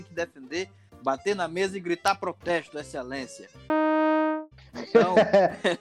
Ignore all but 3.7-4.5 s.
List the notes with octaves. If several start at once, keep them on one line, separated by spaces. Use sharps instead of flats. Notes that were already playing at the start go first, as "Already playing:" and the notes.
Already playing: D#4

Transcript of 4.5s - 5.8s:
Então,